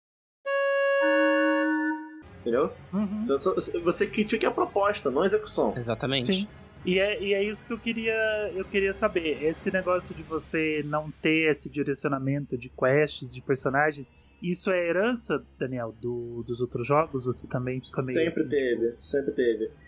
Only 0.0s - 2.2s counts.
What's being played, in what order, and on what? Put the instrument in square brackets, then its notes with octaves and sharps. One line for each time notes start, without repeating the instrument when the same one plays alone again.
[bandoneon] C#5
[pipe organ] D#4 F#6 A6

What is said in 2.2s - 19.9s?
entendeu? Uhum. Então, só- Você critica a proposta, não a execução. exatamente. Sim. E é, e é isso que eu queria, eu queria saber. Esse negócio de você não ter esse direcionamento de quests, de personagens, isso é herança, Daniel, do, dos outros jogos? Você também fica meio Sempre assim, teve, sempre teve.